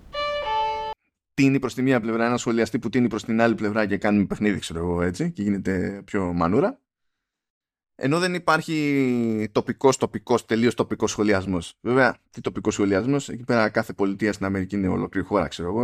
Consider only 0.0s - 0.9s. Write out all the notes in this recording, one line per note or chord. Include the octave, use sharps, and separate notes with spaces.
D5
A4